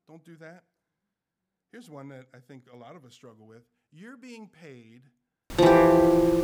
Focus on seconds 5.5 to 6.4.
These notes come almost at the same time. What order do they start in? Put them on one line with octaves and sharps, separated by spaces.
F3 E3 G4